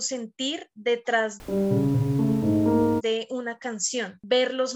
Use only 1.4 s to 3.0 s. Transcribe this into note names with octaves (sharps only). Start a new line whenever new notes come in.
G3
C#3
C#3
A3
G#2
A#3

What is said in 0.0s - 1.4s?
sentir detrás